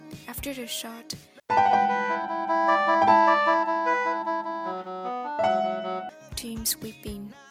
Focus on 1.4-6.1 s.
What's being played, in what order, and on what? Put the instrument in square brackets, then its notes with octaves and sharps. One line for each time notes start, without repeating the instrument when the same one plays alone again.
[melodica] B4 [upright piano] A5
[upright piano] G5
F#5
[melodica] B4 [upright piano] G5
[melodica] B4
E4
E4
E4
D5
E4
[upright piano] G5
[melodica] E4 [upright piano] A5
[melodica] D5
E4
E4
B4
E4
E4
E4
F#3
F#3
B3
D4
[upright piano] E5
[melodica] F#3 [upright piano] F#5
[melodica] F#3
F#3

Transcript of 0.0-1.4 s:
After the short,